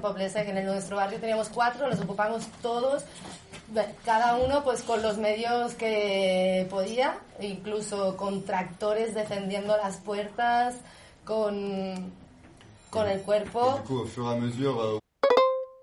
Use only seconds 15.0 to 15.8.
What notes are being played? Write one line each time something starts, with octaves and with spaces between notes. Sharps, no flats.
C#5
B4
C5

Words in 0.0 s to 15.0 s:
Poblesec. En el- nuestro barrio teníamos cuatro, los ocupamos todos, cada uno pues con los medios que podía, incluso con tractores defendiendo las puertas, con, con el Et cuerpo. du coup, au fur et à mesure euh,